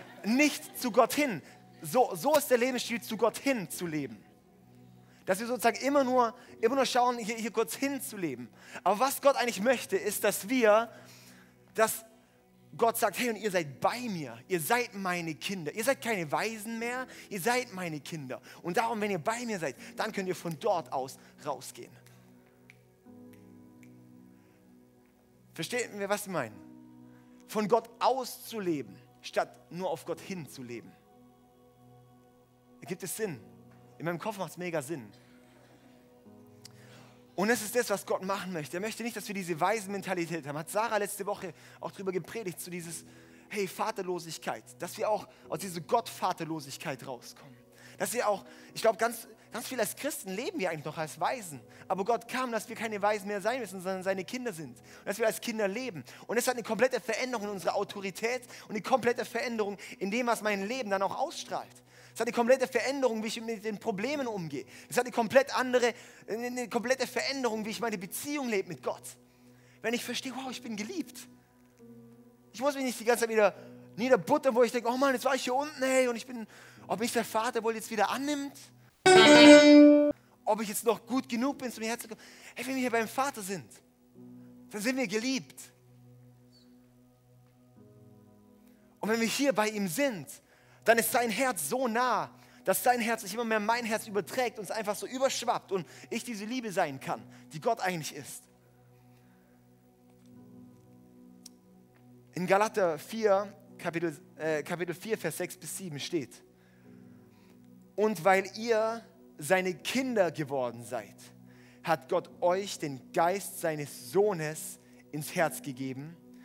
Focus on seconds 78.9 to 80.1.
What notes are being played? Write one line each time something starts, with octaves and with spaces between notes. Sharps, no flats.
F#4
A3
D4
A#3
D4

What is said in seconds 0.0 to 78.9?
nicht zu Gott hin so, so ist der Lebensstil, zu Gott hin zu leben. Dass wir sozusagen immer nur, immer nur schauen, hier, hier kurz hinzuleben. Aber was Gott eigentlich möchte, ist, dass wir, dass Gott sagt, hey, und ihr seid bei mir, ihr seid meine Kinder, ihr seid keine Waisen mehr, ihr seid meine Kinder. Und darum, wenn ihr bei mir seid, dann könnt ihr von dort aus rausgehen. Verstehen wir, was ich meine? Von Gott aus zu leben, statt nur auf Gott hin zu leben gibt es Sinn. In meinem Kopf macht es mega Sinn. Und das ist das, was Gott machen möchte. Er möchte nicht, dass wir diese weise Mentalität haben. Hat Sarah letzte Woche auch darüber gepredigt, zu dieses, hey, Vaterlosigkeit. Dass wir auch aus dieser Gottvaterlosigkeit rauskommen. Dass wir auch, ich glaube, ganz, ganz viel als Christen leben wir eigentlich noch als Weisen. Aber Gott kam, dass wir keine Weisen mehr sein müssen, sondern seine Kinder sind. Und dass wir als Kinder leben. Und es hat eine komplette Veränderung in unserer Autorität und eine komplette Veränderung in dem, was mein Leben dann auch ausstrahlt. Es hat eine komplette Veränderung, wie ich mit den Problemen umgehe. Es hat eine komplett andere, eine komplette Veränderung, wie ich meine Beziehung lebe mit Gott. Wenn ich verstehe, wow, ich bin geliebt. Ich muss mich nicht die ganze Zeit wieder niederbuttern, wo ich denke, oh Mann, jetzt war ich hier unten, hey, und ich bin, ob mich der Vater wohl jetzt wieder annimmt,